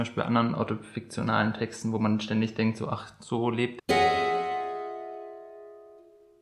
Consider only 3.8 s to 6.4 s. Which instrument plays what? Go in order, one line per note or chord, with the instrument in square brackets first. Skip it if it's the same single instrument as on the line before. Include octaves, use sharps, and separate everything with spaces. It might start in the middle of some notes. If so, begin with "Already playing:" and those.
[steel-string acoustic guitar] F4 G#4 D#5 E5 F#5